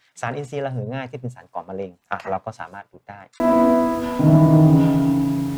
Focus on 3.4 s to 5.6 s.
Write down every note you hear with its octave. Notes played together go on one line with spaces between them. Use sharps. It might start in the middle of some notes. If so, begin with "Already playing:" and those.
Already playing: B3 E4
B3
D#3
E3
D#3
C#3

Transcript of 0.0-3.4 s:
สารอินทรีย์ระเหยง่ายที่เป็นสารก่อมะเร็งอะค่ะเราก็สามารถดูดได้